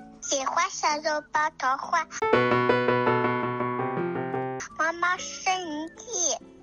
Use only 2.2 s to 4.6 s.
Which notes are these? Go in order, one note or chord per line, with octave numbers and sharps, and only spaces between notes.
A4
B2 B4
B2
B2 B4
B2 B4
B2 A4
B2
B2
B2
C3
F3
C3
C3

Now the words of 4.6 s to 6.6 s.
《妈妈生日记》，